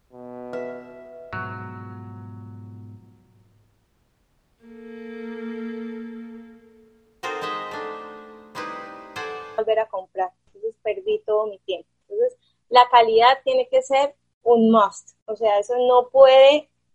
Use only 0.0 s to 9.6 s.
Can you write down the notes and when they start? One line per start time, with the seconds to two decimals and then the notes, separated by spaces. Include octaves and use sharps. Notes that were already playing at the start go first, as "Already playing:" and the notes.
0.13 B2
0.53 B4 E5
1.33 G#2 B2 F3 F#3
4.64 A#3 A4
7.23 C4 D#4 F#4 A4 A#4 C5
7.41 G#3 D#4 D#5 E5
7.71 A3 D4
8.55 G3 C4 D#4 E4 B4
9.16 A4 C5 D5 F#5 G#5